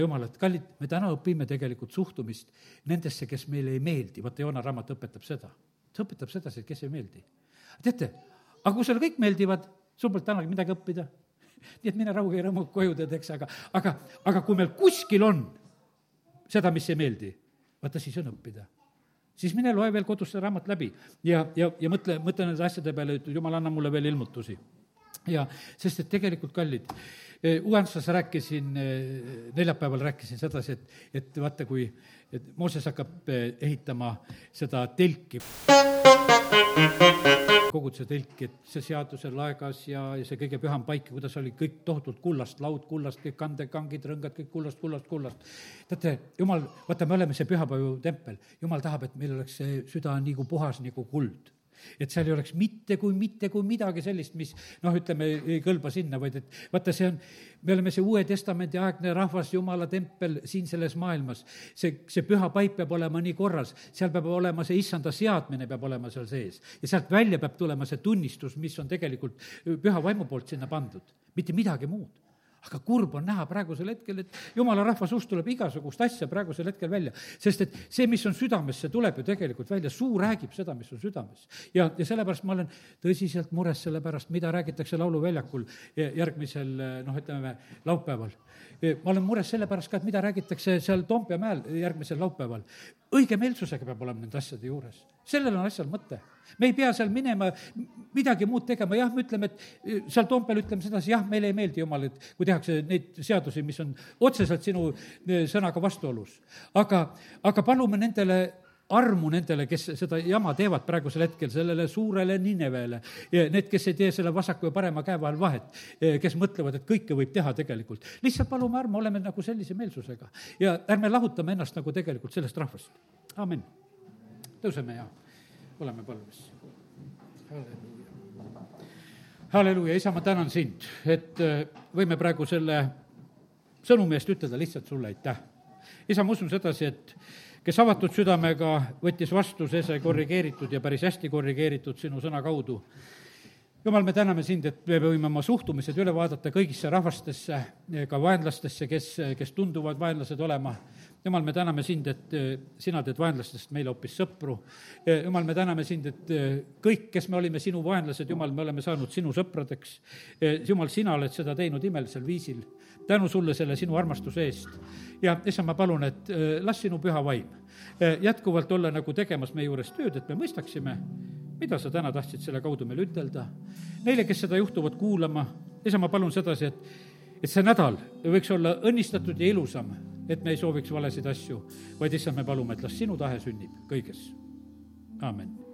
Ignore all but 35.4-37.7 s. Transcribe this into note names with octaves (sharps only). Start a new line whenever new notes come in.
C#4
C4
A#3
G#3
D#3
F3
C#3
G#3